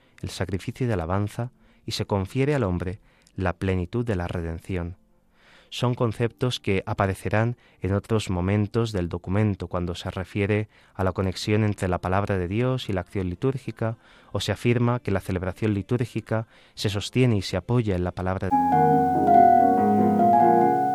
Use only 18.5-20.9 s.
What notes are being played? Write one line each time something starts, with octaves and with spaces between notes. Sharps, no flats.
F2 G#5
D#3 A#3 F#5
F2
C#3 F3 G#3 D#4
F5
B2 F#5
A#3 C#4
G#2
F3 B3 F4
A#2 F5
G#5
F3 A#3 F4 F#5
C#3 F#5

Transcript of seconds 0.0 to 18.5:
el sacrificio de alabanza y se confiere al hombre la plenitud de la redención. Son conceptos que aparecerán en otros momentos del documento, cuando se refiere a la conexión entre la palabra de Dios y la acción litúrgica, o se afirma que la celebración litúrgica se sostiene y se apoya en la palabra